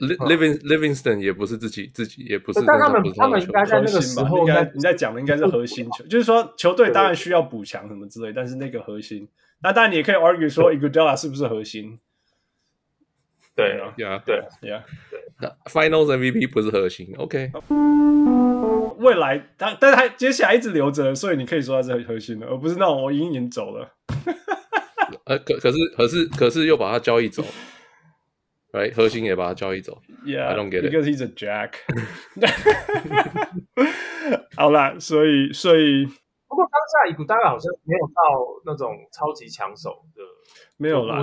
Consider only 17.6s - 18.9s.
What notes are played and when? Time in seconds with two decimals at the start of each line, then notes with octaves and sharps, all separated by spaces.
17.70 D4
18.26 B3
18.63 A3